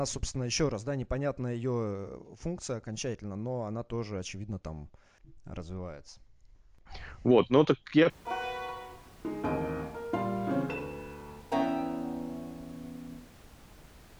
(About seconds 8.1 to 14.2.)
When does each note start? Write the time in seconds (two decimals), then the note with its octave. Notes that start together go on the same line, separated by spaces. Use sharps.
8.26 A#3 F#4 B4
9.25 G#3 D#4
9.43 A1 D#2 A#3 C4 D#5 D7
9.94 A#4
10.13 A#2 G3 F4 F5 B5 C6
10.47 C#3 E3 C4 C#4
10.69 D2 B4 E7
11.52 E2 B3 C#4 E5 G5 A#5